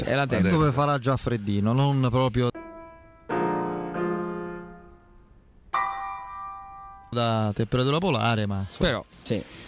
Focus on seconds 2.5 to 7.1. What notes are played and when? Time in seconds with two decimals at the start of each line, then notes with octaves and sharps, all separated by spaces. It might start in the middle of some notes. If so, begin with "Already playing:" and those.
2.55 E4
3.29 A#2 D3 F3 G#3 A#3
3.94 F3 G#3 F4
5.73 G5 B5 D6 A#6 B6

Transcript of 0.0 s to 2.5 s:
è la terza. Dove farà già freddino, non proprio